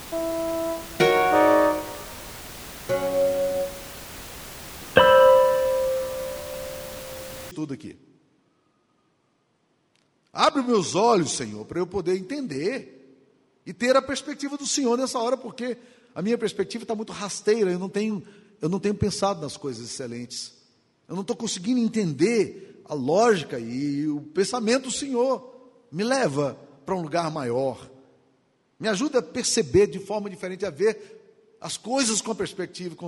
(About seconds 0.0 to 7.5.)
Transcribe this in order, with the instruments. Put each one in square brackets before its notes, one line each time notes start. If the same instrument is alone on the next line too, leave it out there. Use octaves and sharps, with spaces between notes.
[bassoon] E4
[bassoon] D#3 [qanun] F#4 A#4 C#5
[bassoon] G#2 [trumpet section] D#4 D5
[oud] F#3 C#4
[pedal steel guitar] C5 D5 B5 E6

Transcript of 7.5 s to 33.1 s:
tudo aqui? Abre meus olhos, Senhor, para eu poder entender e ter a perspectiva do Senhor nessa hora, porque a minha perspectiva está muito rasteira, eu não tenho, eu não tenho pensado nas coisas excelentes. Eu não estou conseguindo entender a lógica e o pensamento do Senhor. Me leva para um lugar maior. Me ajuda a perceber de forma diferente, a ver as coisas com a perspectiva, com